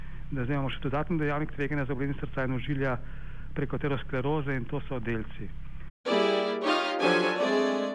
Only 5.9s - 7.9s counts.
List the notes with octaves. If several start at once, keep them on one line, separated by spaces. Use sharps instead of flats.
G3 A#3 E4 G#4 D5
D#4 F4 G4 C#5 D#5 F5
F3 F#3 D4 G4 A4 G#5
G#3 A3 C4 G#4 D5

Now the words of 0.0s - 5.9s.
da zdaj imamo še dodatni dejavnik tveganja za bolezni srca in ožilja preko teroskleroze in to so delci.